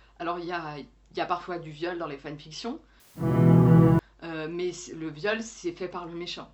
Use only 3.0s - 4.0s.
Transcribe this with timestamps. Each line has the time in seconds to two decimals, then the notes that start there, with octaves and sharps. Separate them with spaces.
3.18 C#2 B2 E3
3.65 E3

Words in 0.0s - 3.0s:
Alors, il y a, il y a parfois du viol dans les fanfictions,